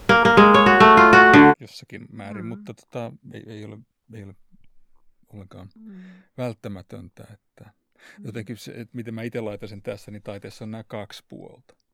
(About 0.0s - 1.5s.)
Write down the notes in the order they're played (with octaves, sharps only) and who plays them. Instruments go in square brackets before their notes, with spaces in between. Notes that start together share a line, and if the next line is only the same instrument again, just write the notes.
[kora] A#3
A#3
G#3
C#5
F#4
A3
F4
F#4
D3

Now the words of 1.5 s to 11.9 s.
jossakin määrin, mm. mutta tota, ei, ei, ole, ei ole ollenkaan mm. välttämätöntä. Että mm. Jotenkin se, että miten mä itse laitan sen tässä, niin taiteessa on nämä kaksi puolta.